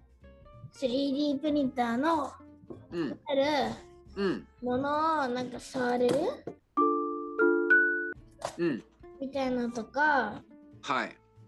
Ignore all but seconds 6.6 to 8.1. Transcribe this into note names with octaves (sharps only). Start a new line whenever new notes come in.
D4 F4 A4 D6
D4 F4 A4 F6
F#6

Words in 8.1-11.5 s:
うん。みたいなのとか、はい。